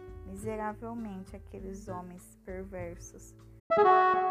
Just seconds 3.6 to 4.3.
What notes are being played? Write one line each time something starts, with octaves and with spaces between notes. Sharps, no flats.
E5
G#4
F#4